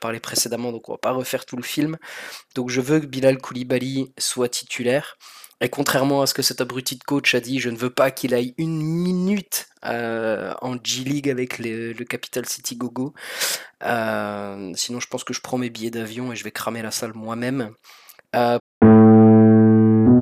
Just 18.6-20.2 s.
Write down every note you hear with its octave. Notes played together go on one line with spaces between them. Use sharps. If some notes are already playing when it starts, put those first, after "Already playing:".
A2
B2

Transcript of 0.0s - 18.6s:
parlé précédemment, donc on va pas refaire tout le film. Donc je veux que Bilal Koulibaly soit titulaire. Et contrairement à ce que cet abruti de coach a dit, je ne veux pas qu'il aille une minute euh, en G-League avec le Capital City Gogo. Euh, sinon, je pense que je prends mes billets d'avion et je vais cramer la salle moi-même. Euh,